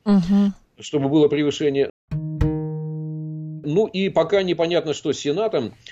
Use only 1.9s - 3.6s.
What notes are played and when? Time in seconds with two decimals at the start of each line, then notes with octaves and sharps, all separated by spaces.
2.11 D#3
2.41 D#3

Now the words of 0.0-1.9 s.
Угу чтобы было превышение.